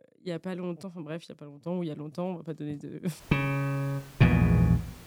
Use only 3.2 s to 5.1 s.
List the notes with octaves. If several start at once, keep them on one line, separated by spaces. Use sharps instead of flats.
C#3
A#1 E2 G#2 B2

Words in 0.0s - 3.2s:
Il y a pas longtemps, enfin bref, il y a pas longtemps ou il y a longtemps, on va pas donner de,